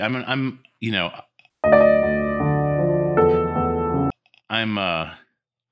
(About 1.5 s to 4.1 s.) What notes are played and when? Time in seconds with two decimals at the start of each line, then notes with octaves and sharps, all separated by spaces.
1.64 D2 D#5
1.72 D5
1.81 D#5
2.02 D2
2.40 D3
2.79 F3
3.17 E2 A4
3.55 E2
3.94 C#3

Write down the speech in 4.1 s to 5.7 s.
I'm uh